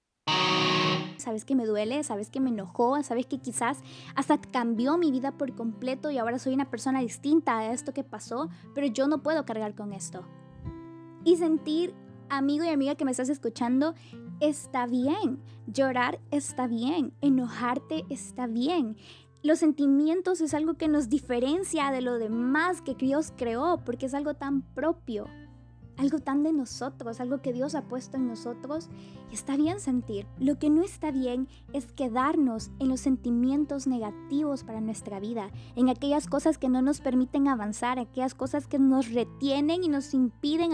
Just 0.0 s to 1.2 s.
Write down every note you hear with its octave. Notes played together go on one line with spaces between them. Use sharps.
D#3 F#3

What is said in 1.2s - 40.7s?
¿Sabes que me duele? ¿Sabes que me enojó? ¿Sabes que quizás hasta cambió mi vida por completo y ahora soy una persona distinta a esto que pasó? Pero yo no puedo cargar con esto. Y sentir, amigo y amiga que me estás escuchando, está bien. Llorar está bien. Enojarte está bien. Los sentimientos es algo que nos diferencia de lo demás que Dios creó, porque es algo tan propio, algo tan de nosotros, algo que Dios ha puesto en nosotros. Y está bien sentir. Lo que no está bien es quedarnos en los sentimientos negativos para nuestra vida, en aquellas cosas que no nos permiten avanzar, aquellas cosas que nos retienen y nos impiden